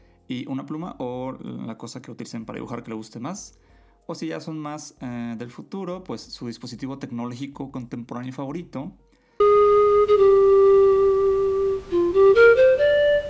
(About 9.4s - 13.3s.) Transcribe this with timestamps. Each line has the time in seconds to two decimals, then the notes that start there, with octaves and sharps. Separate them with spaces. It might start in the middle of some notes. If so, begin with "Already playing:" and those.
Already playing: G#4
10.08 G#4
10.17 G4
11.91 F4
12.14 G4
12.35 A#4
12.56 C5
12.78 D5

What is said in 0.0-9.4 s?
y una pluma o la cosa que utilicen para dibujar que les guste más. O si ya son más eh, del futuro, pues su dispositivo tecnológico contemporáneo favorito,